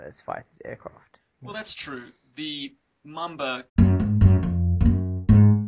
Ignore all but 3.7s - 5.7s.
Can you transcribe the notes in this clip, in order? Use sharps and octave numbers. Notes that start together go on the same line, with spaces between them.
F#2
G#2
F#2
F2
F2
F#2
G#2